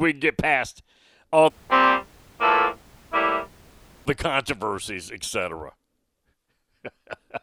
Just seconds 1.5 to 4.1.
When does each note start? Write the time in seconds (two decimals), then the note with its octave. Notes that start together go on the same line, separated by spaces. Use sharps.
1.68 A#2 G3 C4
2.40 A2 E3 A#3 F4 A4
3.12 A2 G3 A#3 E4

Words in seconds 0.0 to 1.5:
we can get past all